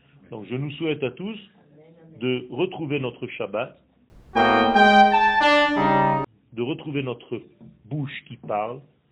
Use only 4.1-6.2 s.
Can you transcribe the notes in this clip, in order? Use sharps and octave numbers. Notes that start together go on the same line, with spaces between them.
A2 A#3 B3 F#4 D#5 G5
G#3 G5
A5
D4
C#3 G3 D#4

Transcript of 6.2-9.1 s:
de retrouver notre bouche qui parle,